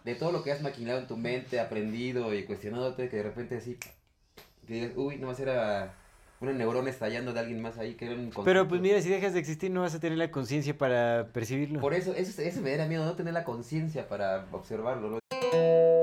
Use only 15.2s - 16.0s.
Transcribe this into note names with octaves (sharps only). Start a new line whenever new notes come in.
C4
B3
E3